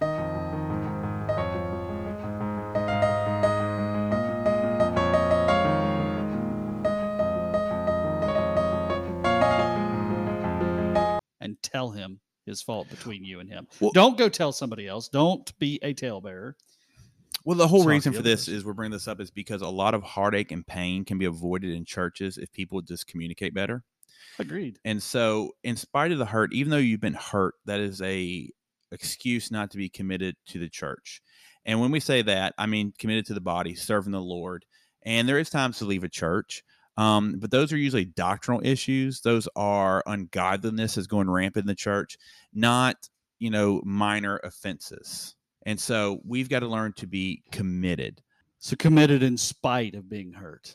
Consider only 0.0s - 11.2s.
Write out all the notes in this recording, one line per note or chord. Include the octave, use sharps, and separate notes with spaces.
D#3 D#5
F2
F2
D#3
G#2
G#2
G#2
G#3
D#5
F2 C#5
F3
F3
G#3
G#3
G#2
G#2
G#3
G#2 D#5
G#2 F5
D#5
G#2
G#2
G#3 D#5
G#2
G#3
G#3
A#2 D#5
A#2
G#3 D#5
A#2
F2 D#5
F2 C#5
F2 D#5
F2 D#5
G#3 C#5 F5
D#3
G#3
D#3
G#3
A#2
A#2
G#3
G#3 D#5
G#3
F2 D#5
F3
G#3 D#5
F2
F2 D#5
D#3
G#3 D#5
C#5
D#5
F2
F2 D#5
F2
F3 C#5
F3
A#2 C#5 F5
A#2 D#5 G#5
F5
F3 D#5 G#5
G#3
G#2
F3
G#3
F2
F3
G#3
G#3 D#5 G#5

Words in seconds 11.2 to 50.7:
and tell him his fault between you and him. Well- Don't go tell somebody else. Don't be a talebearer. Well, the whole Sorry, reason for this is we're bringing this up is because a lot of heartache and pain can be avoided in churches if people just communicate better. Agreed. And so, in spite of the hurt, even though you've been hurt, that is a excuse not to be committed to the church. And when we say that, I mean committed to the body, serving the Lord. And there is times to leave a church, um, but those are usually doctrinal issues. Those are ungodliness is going rampant in the church, not you know minor offenses. And so we've got to learn to be committed. So committed in spite of being hurt.